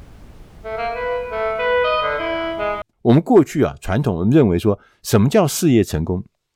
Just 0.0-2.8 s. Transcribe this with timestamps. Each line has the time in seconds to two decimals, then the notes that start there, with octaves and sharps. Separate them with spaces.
0.65 A3
0.77 A#3
0.95 B4
1.32 A3
1.59 B4
1.84 D#5
2.02 D3
2.19 E4
2.58 G#3